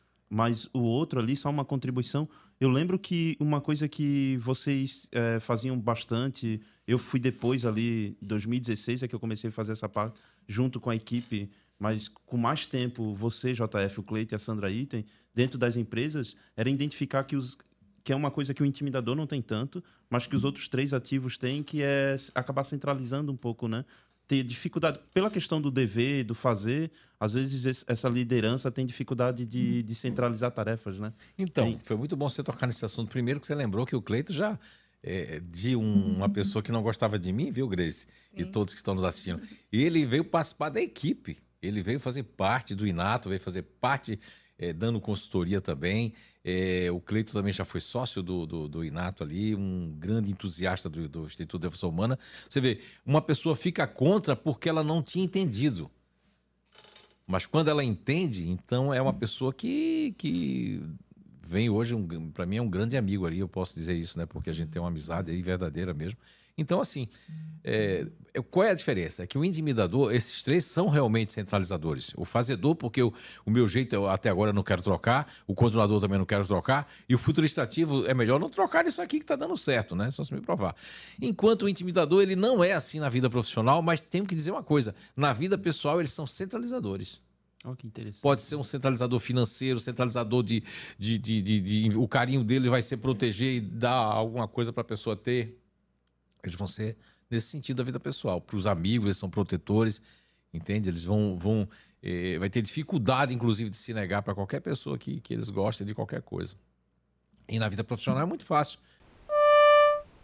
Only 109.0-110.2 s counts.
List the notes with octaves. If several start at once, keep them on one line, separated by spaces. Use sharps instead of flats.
D5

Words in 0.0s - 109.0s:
Mas o outro ali, só uma contribuição. Eu lembro que uma coisa que vocês eh, faziam bastante, eu fui depois ali, 2016 é que eu comecei a fazer essa parte, junto com a equipe, mas com mais tempo, você, JF, o Cleito e a Sandra Item, dentro das empresas, era identificar que os que é uma coisa que o intimidador não tem tanto, mas que os outros três ativos têm, que é acabar centralizando um pouco, né? Ter dificuldade, pela questão do dever, do fazer, às vezes esse- essa liderança tem dificuldade de, de centralizar tarefas, né? Então, Tem- foi muito bom você tocar nesse assunto. Primeiro que você lembrou que o Cleito já é de um- uma pessoa que não gostava de mim, viu, Grace? E todos que estão nos assistindo. E ele veio participar da equipe. Ele veio fazer parte do Inato, veio fazer parte, é, dando consultoria também. É, o Cleito também já foi sócio do, do, do Inato ali, um grande entusiasta do, do Instituto de Evolução Humana. Você vê, uma pessoa fica contra porque ela não tinha entendido. Mas quando ela entende, então é uma pessoa que, que vem hoje, um, para mim é um grande amigo ali, eu posso dizer isso, né? Porque a gente tem uma amizade aí verdadeira mesmo. Então, assim, é, é- qual é a diferença? É que o intimidador, esses três são realmente centralizadores. O fazedor, porque o, o meu jeito eu até agora eu não quero trocar, o controlador também não quero trocar, e o futuristativo é melhor não trocar isso aqui que está dando certo, né? Só se me provar. Enquanto o intimidador, ele não é assim na vida profissional, mas tenho que dizer uma coisa: na vida pessoal, eles são centralizadores. Olha que interessante. Pode ser um centralizador financeiro, centralizador de, de, de, de- de- O carinho dele vai ser proteger e dar alguma coisa para a pessoa ter. Eles vão ser nesse sentido da vida pessoal. Para os amigos, eles são protetores, entende? Eles vão. vão eh, vai ter dificuldade, inclusive, de se negar para qualquer pessoa que, que eles gostem de qualquer coisa. E na vida profissional é muito fácil